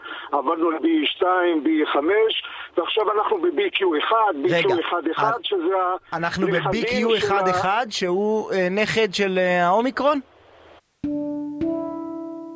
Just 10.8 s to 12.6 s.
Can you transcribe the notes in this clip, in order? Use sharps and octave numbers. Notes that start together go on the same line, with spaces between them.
D4
E4